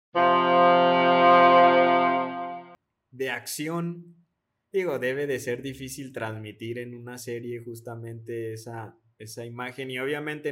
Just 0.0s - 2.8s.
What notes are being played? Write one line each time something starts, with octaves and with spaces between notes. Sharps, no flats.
C3 F3